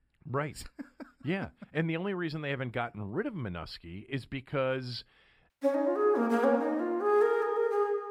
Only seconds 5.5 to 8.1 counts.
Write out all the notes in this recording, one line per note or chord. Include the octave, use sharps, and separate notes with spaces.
C#4
D#4
F4
G#4
A#3
A#3
C#4
D#4
F4
G#4
A#4
G#4
A#4
G#4